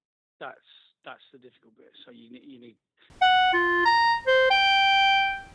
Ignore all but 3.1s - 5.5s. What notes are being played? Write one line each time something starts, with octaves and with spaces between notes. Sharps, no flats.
F#5
F4
A#5
C5
G5